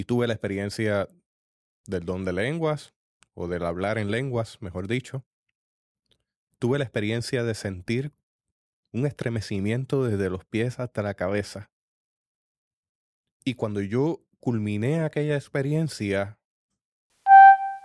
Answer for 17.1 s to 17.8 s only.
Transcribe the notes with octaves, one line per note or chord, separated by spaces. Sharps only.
G5